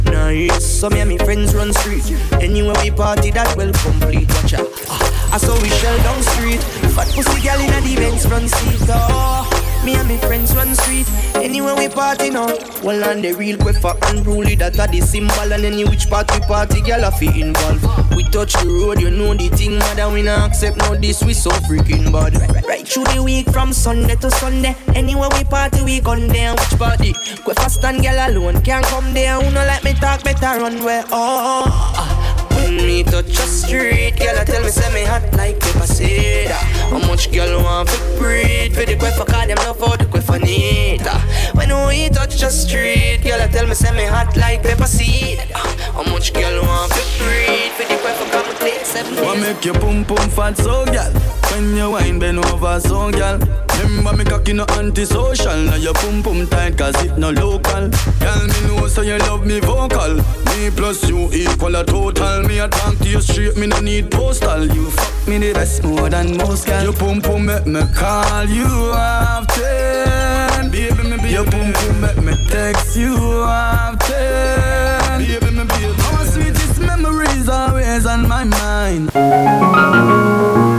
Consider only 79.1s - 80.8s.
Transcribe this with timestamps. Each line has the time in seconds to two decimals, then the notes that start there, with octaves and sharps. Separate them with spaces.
79.15 C#3 F5
79.31 C#3 F#5
79.46 G#3 G#5
79.61 F#3 C#6
79.74 D#6
79.77 F#3 F6
79.93 A#2 F6
80.08 G#3 C#6
80.24 G#3
80.40 G#3
80.55 A#2